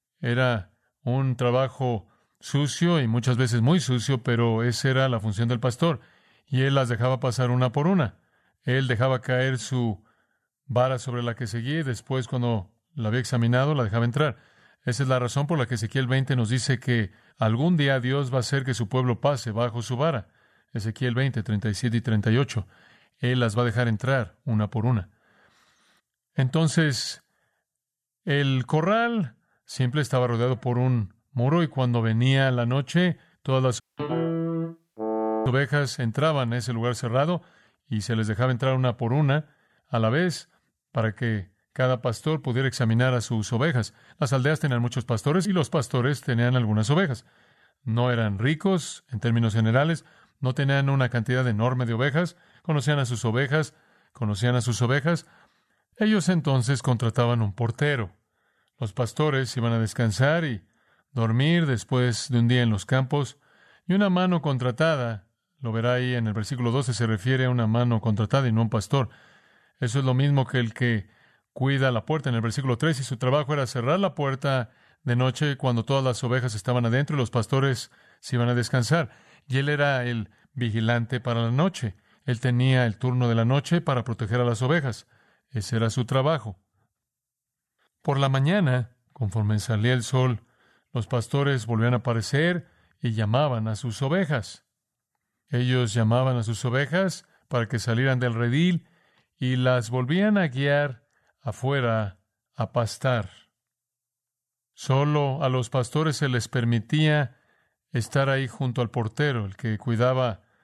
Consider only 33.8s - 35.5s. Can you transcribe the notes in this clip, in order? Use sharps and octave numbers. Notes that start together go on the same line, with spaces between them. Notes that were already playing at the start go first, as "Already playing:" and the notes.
D3
B2 E3
A2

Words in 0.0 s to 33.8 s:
Era un trabajo sucio y muchas veces muy sucio, pero esa era la función del pastor. Y él las dejaba pasar una por una. Él dejaba caer su vara sobre la que seguía y después cuando la había examinado la dejaba entrar. Esa es la razón por la que Ezequiel 20 nos dice que algún día Dios va a hacer que su pueblo pase bajo su vara. Ezequiel 20, 37 y 38. Él las va a dejar entrar una por una. Entonces, el corral siempre estaba rodeado por un muro y cuando venía la noche, todas las